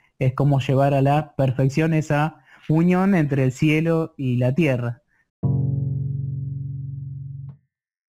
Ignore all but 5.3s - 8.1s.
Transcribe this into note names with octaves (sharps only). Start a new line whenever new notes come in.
F#2 A#2 C#3